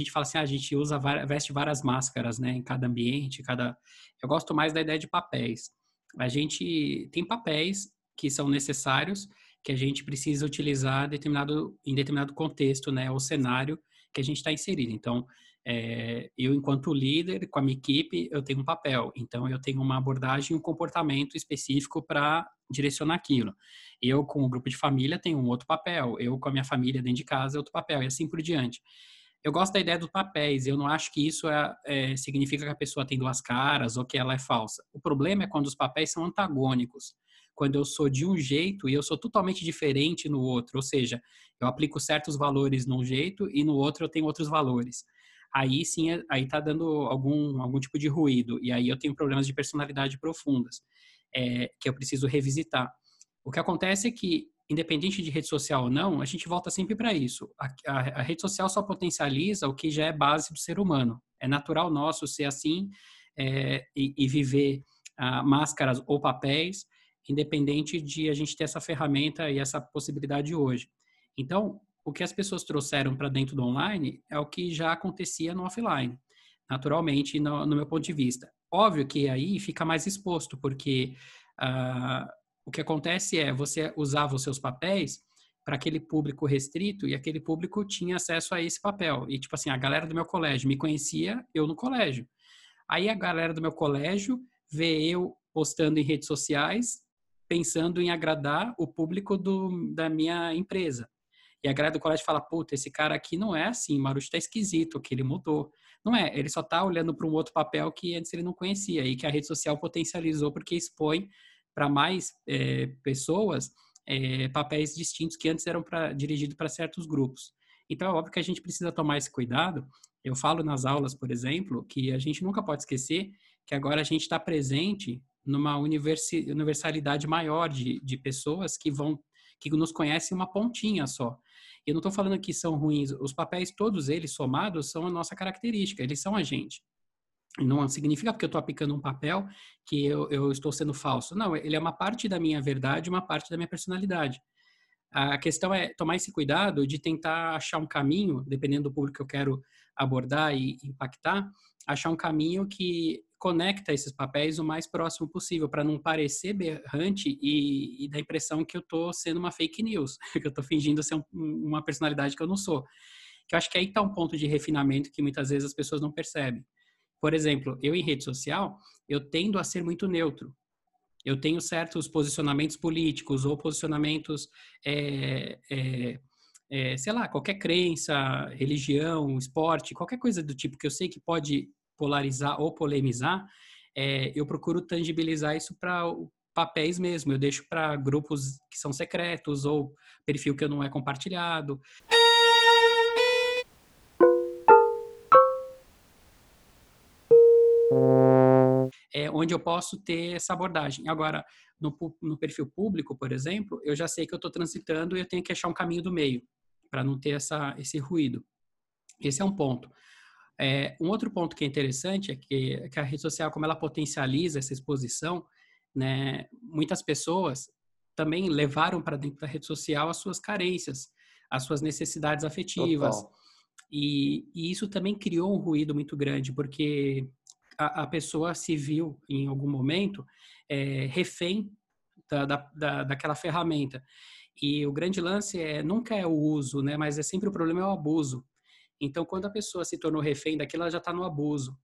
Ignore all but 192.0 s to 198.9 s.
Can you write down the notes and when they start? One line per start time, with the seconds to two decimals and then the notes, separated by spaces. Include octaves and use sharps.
192.11 A#4 A#5
193.16 B4
194.21 F4 B4
194.68 G#4 A#4 A5
195.32 C5 C#6 E6
197.31 A#4
197.92 C3